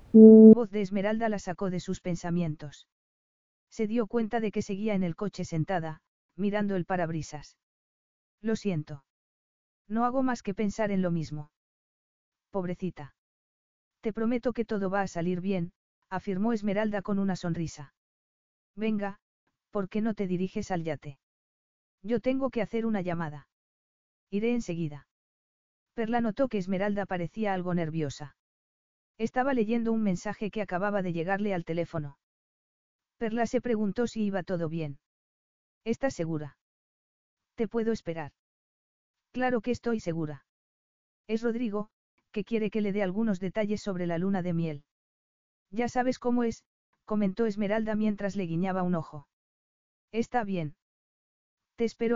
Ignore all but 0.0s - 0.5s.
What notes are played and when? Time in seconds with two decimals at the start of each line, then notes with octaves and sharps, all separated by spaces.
0.15 A3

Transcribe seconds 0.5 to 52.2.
voz de Esmeralda la sacó de sus pensamientos. Se dio cuenta de que seguía en el coche sentada, mirando el parabrisas. Lo siento. No hago más que pensar en lo mismo. Pobrecita. Te prometo que todo va a salir bien, afirmó Esmeralda con una sonrisa. Venga, ¿por qué no te diriges al yate? Yo tengo que hacer una llamada. Iré enseguida. Perla notó que Esmeralda parecía algo nerviosa. Estaba leyendo un mensaje que acababa de llegarle al teléfono. Perla se preguntó si iba todo bien. ¿Estás segura? Te puedo esperar. Claro que estoy segura. Es Rodrigo, que quiere que le dé algunos detalles sobre la luna de miel. Ya sabes cómo es, comentó Esmeralda mientras le guiñaba un ojo. Está bien. Te espero